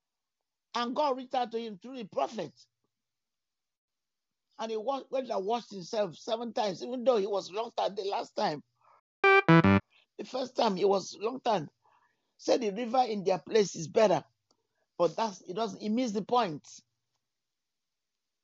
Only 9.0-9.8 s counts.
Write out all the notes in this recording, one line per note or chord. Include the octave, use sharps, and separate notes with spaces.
G4
E3
G2